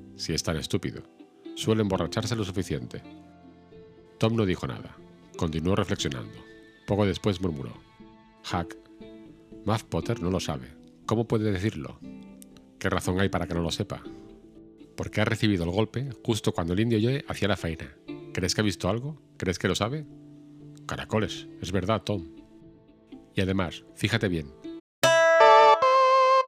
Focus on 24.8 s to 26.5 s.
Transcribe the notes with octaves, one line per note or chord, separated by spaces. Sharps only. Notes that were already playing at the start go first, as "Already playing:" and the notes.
E4
A4 D5
C5